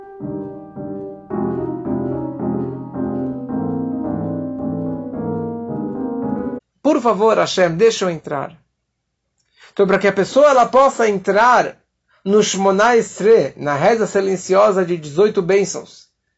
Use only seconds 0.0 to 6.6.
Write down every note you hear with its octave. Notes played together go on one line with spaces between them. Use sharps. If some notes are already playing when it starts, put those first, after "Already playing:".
Already playing: G4
G2 D#3 G3
G2 D#3 G3
F2 C3 F3 G#3 E4 F#4
D#4 F4
F2 C3 F3 G#3 D4 E4
C#4 D#4
F2 C3 F3 G#3
F2 C3 F3 G#3 C4 D4
B3
G#2 E3 A3 A#3 C4
D#4
G#2 E3 A3 C4 D4
G#2 E3 A3 C4 D4
B3 C#4
G#2 E3 A3 A#3
G2 D#3 G#3 B3
A#3 C4
G2 D#3 G#3 B3 C#4
B3 C#4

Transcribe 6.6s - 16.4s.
Por favor, Hashem, deixa eu entrar. Então, para que a pessoa ela possa entrar no Shmona Esre, na reza silenciosa de 18 bênçãos,